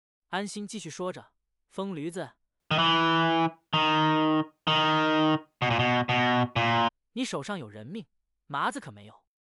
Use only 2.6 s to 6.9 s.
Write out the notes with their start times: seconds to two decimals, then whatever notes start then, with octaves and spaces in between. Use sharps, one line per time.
2.71 D#3
2.79 E3
3.74 D#3
4.68 D#3
5.62 B2
5.71 A#2
5.79 B2
6.09 B2
6.56 A#2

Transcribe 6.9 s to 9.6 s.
你手上有人命，麻子可没有。”